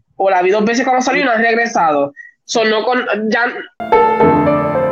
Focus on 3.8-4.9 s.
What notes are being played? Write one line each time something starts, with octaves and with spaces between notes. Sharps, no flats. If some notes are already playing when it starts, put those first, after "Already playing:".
Already playing: A2 F5
A4
F2 D3 A3 A4
D5
C5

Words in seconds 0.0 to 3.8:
o la vi dos veces cuando salió y no has regresado. So, no con, ya,